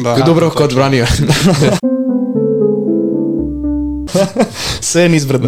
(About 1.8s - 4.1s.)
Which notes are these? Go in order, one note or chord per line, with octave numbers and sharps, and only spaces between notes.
B3 C4 C5
G#3 B3 B4
D3 A3 A4
D3 G#3 G#4
G#3 E4
D3 D4
C2 D4
C2 D4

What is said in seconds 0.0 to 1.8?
Da. Da, Dubrovka odbranio.